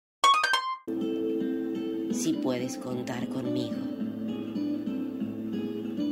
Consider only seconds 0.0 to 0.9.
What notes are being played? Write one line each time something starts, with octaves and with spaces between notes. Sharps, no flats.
C#6
D#6
G6
C6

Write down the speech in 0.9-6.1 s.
si puedes contar conmigo.